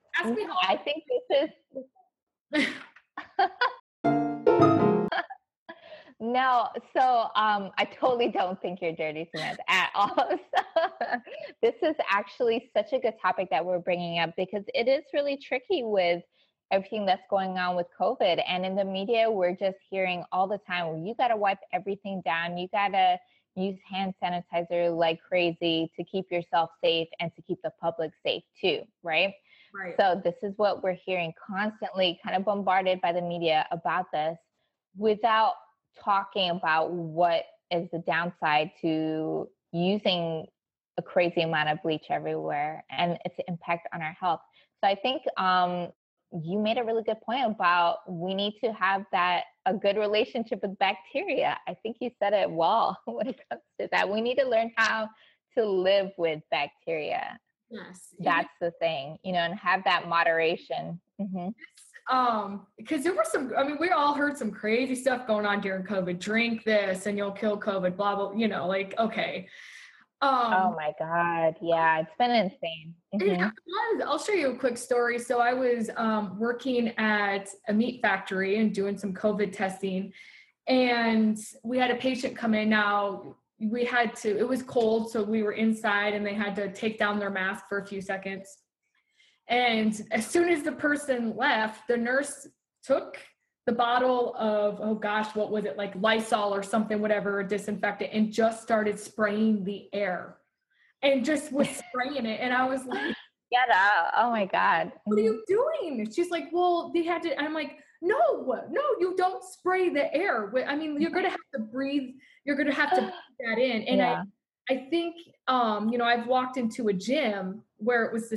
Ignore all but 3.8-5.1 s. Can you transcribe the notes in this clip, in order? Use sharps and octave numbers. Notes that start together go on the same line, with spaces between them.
D3 A#3 F5
F4 A4 A#4
A1 E4 A4 F5 D#6
F3 F#3 G#3 A#3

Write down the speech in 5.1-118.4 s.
no, so um, I totally don't think you're dirty, Samantha, at all. This is actually such a good topic that we're bringing up because it is really tricky with everything that's going on with COVID. And in the media, we're just hearing all the time, well, you got to wipe everything down. You got to use hand sanitizer like crazy to keep yourself safe and to keep the public safe too, right? Right. So this is what we're hearing constantly, kind of bombarded by the media about this without talking about what is the downside to using a crazy amount of bleach everywhere and its impact on our health. So I think um, you made a really good point about we need to have that a good relationship with bacteria. I think you said it well when it comes to that. We need to learn how to live with bacteria. Yes. That's the thing, you know, and have that moderation. Mm-hmm. Um, because there were some, I mean, we all heard some crazy stuff going on during COVID. Drink this and you'll kill COVID, blah, blah, you know, like, okay. Um, oh my God. Yeah, it's been insane. Mm-hmm. I'll show you a quick story. So I was um, working at a meat factory and doing some COVID testing. And we had a patient come in. Now, we had to, it was cold. So we were inside and they had to take down their mask for a few seconds. And as soon as the person left, the nurse took the bottle of oh gosh what was it like lysol or something whatever disinfectant and just started spraying the air. And just was spraying it and i was like get out. Oh my god. What are you doing? She's like well they had to i'm like no no you don't spray the air. I mean you're gonna have to breathe you're gonna have to breathe that in. And yeah. i i think um you know i've walked into a gym where it was the